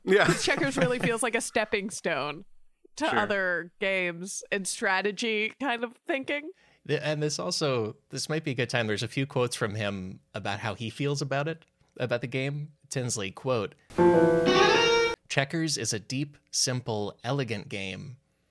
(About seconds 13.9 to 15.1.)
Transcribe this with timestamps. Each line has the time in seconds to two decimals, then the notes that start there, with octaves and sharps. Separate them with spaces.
13.98 F3
14.14 E3
14.48 F#4
14.55 G4
14.61 G#4
14.69 A4
14.75 A#4